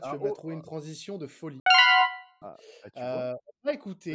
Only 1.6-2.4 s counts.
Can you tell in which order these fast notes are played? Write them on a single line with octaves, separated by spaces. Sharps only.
F#5 F6 C6 B5